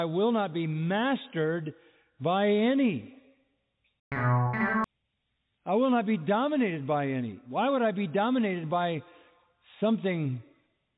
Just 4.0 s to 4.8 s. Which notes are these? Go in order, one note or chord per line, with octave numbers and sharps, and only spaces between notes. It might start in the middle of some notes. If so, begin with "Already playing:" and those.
C#3
B2
A3
G3
A3